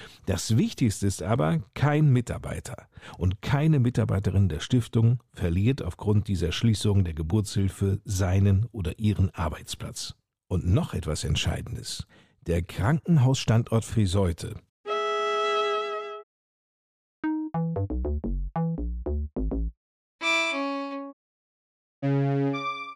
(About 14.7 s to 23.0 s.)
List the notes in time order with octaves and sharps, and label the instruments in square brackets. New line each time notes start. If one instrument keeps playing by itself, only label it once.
[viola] G#4 E5
[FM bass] D#4
E3
G2
B1
D2
F#1
E3
A#1
D2
G#1
A1
[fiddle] E4 D6
C#4
[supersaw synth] C#3
D6